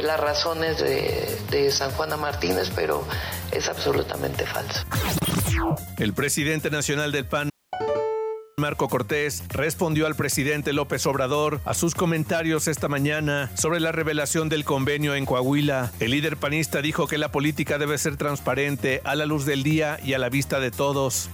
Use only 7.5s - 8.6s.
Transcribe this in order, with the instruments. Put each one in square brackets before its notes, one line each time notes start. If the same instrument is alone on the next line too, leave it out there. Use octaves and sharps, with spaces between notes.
[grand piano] F#5
A4
D5
A4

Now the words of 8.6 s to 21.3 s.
Marco Cortés, respondió al presidente López Obrador a sus comentarios esta mañana sobre la revelación del convenio en Coahuila. El líder panista dijo que la política debe ser transparente a la luz del día y a la vista de todos,